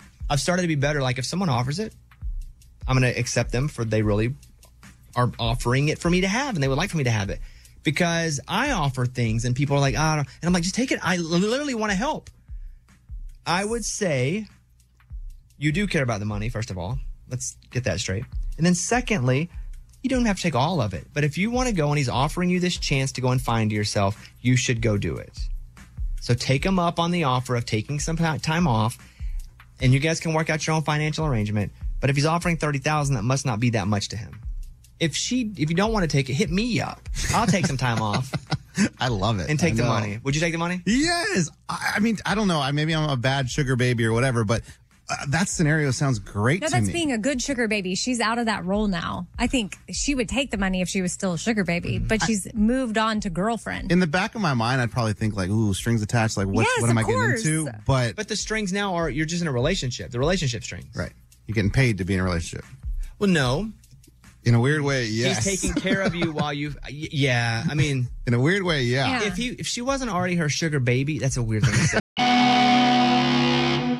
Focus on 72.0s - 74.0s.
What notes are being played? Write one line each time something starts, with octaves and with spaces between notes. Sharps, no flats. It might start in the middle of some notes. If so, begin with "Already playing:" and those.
C#2 B3 F#5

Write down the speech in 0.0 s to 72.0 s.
I've started to be better. Like if someone offers it, I'm going to accept them for they really are offering it for me to have and they would like for me to have it. Because I offer things and people are like, I don't, and I'm like, just take it. I literally want to help. I would say you do care about the money, first of all. Let's get that straight. And then secondly, you don't have to take all of it. But if you want to go and he's offering you this chance to go and find yourself, you should go do it. So take him up on the offer of taking some time off and you guys can work out your own financial arrangement. But if he's offering 30,000, that must not be that much to him. If she, if you don't want to take it, hit me up. I'll take some time off I love it. and take the money. Would you take the money? Yes. I, I mean, I don't know. I maybe I'm a bad sugar baby or whatever, but uh, that scenario sounds great No, to me. that's me. being a good sugar baby. She's out of that role now. I think she would take the money if she was still a sugar baby, Mm-hmm. but she's moved on to girlfriend. in the back of my mind, I'd probably think like, "Ooh, strings attached." Like, what? Yes, what am of I getting into? But, But the strings now are, you're just in a relationship, the relationship strings. right, you're getting paid to be in a relationship. Well, no. In a weird way, yes. He's taking care of you while you, yeah. I mean, in a weird way, yeah. Yeah. if he if she wasn't already her sugar baby, that's a weird thing to say.